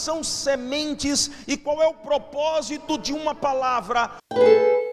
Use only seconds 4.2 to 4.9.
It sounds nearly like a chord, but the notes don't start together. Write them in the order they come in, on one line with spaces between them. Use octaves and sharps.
G5 B4 G#4 A4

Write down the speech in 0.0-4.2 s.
são sementes, e qual é o propósito de uma palavra?